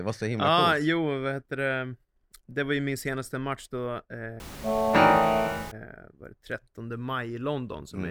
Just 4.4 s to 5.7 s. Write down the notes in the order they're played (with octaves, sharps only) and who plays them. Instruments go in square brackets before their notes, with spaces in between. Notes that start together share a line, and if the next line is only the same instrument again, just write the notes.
[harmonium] A3 [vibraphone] C#5 E5 F#5
[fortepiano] D#3 E3 D4